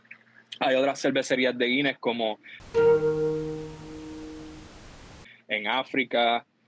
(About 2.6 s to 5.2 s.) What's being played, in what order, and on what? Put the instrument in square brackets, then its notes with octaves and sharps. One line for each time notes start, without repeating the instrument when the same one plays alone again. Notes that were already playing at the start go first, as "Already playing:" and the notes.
[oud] D#3 A#4